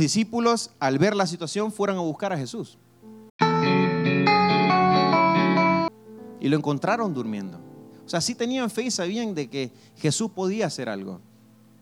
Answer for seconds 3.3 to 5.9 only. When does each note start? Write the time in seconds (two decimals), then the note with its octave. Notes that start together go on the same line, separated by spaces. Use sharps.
3.41 E2 A4
3.63 C#3 F#3
3.84 E2
4.06 C#3 F#3
4.27 F#2 G#4
4.49 D3 F#3 A3 C#4
4.70 F#2 F#4
4.92 D3 F#3 A3 C#4
5.13 F#2 E4
5.35 D3 F#3 A3 C#4
5.57 F#2 E4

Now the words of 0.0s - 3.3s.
discípulos, al ver la situación, fueron a buscar a Jesús